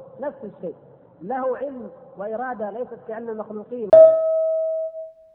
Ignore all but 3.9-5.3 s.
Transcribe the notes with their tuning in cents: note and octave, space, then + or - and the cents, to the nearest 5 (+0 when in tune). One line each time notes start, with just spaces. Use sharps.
E5 -45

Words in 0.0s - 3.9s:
نفس الشيء. له علم وإرادة ليست كعلم المخلوقين